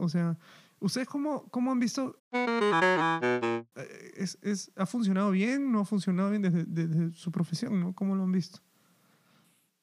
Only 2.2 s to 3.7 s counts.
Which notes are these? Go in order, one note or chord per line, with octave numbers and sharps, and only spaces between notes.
B3
A#3
G#3
E3
F#3
D#3
E3
B2
A#2